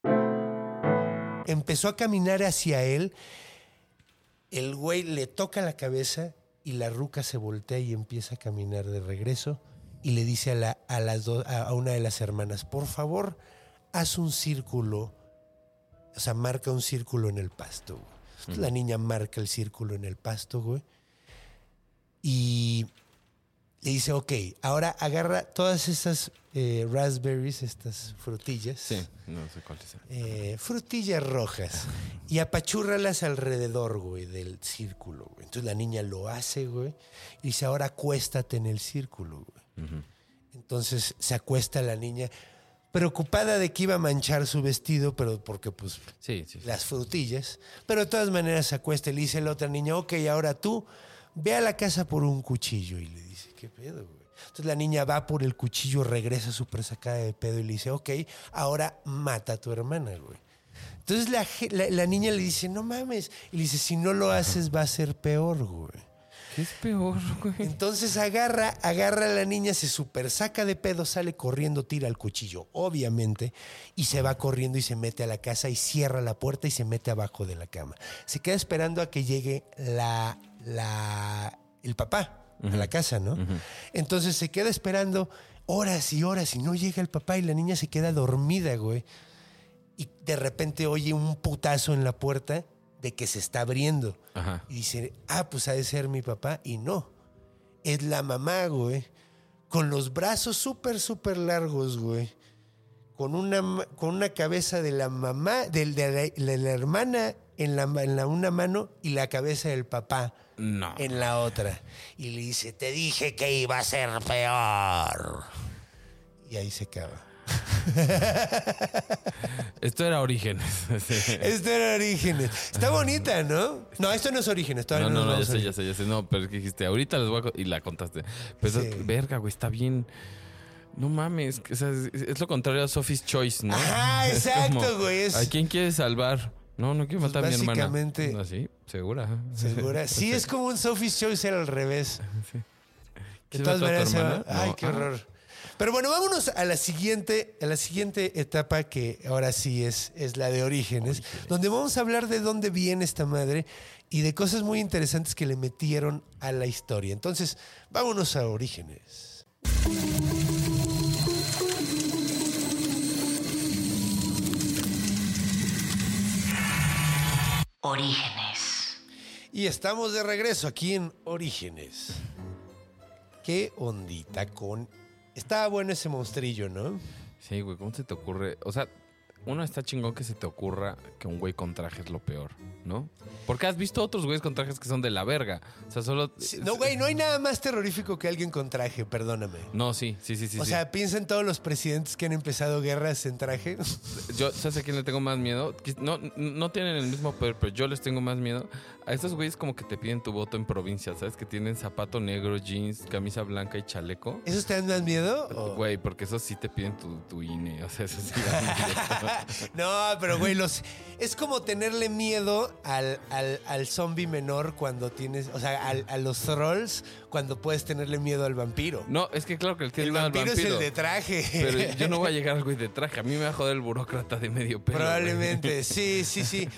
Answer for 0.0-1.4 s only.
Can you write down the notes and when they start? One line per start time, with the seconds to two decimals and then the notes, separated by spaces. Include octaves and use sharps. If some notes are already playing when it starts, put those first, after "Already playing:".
0.04 B2 A3 C4 E4
0.83 A2 E3 B3